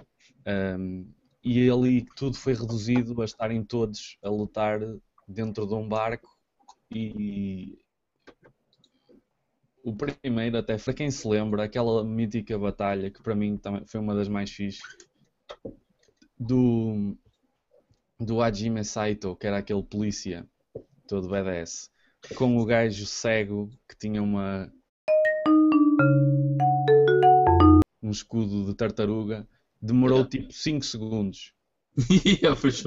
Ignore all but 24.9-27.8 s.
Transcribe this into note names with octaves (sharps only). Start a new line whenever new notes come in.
D#5
A#6
D#4
D4
C#3
F#5
A4
F#4
F#5
F2
D#4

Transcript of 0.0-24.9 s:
Um, e ali tudo foi reduzido a estarem todos a lutar dentro de um barco e o primeiro até para quem se lembra aquela mítica batalha que para mim também foi uma das mais fixes do do Hajime Saito que era aquele polícia todo badass com o gajo cego que tinha uma